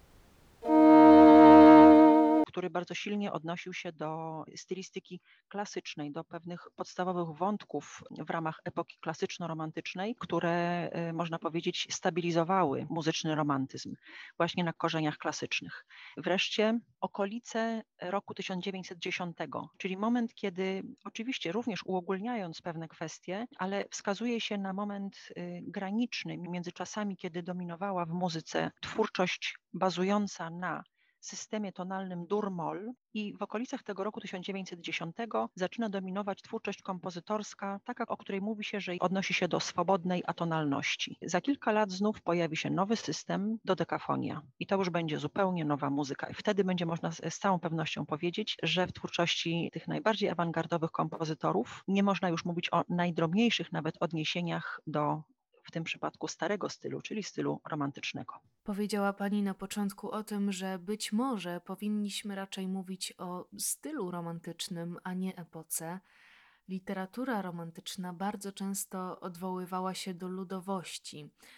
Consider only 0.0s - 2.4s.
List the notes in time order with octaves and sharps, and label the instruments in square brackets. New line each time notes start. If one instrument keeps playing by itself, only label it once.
[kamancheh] A#3 D#4